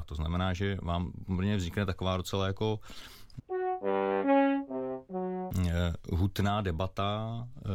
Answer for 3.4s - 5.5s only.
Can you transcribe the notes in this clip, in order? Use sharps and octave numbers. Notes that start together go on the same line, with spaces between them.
F#4
G2
C#4
C3
F#3